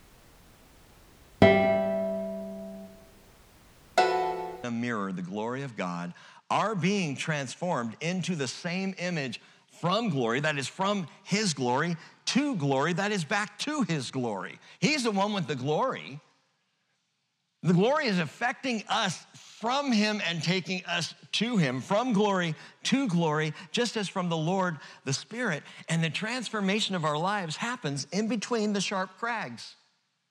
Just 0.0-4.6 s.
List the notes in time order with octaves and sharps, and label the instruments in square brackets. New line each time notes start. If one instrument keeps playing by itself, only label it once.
[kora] G3 [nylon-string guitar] E5
[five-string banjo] F3 F#4 A4 B4 F#5